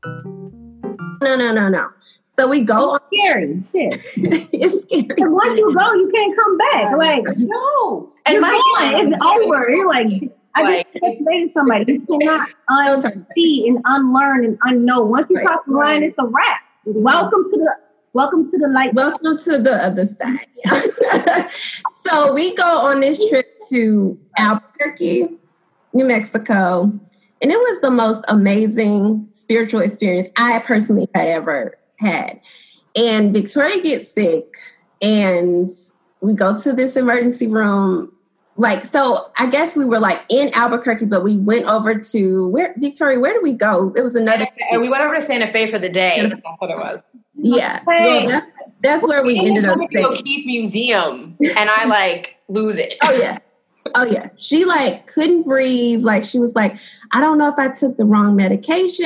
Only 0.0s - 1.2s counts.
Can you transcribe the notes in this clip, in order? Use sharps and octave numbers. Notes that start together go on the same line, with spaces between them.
B2 D#3 F#3 B4 E6 F#6
D3 F#3 G4
D2 A#3
F#3 G#3 A#3 C4 G4 G#4
D#3 F3 D6 F6